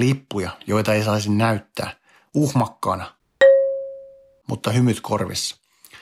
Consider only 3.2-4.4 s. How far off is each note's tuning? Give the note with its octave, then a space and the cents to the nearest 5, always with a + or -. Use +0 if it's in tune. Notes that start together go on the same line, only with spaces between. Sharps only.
C#5 -40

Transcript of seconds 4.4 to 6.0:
mutta hymyt korvissa.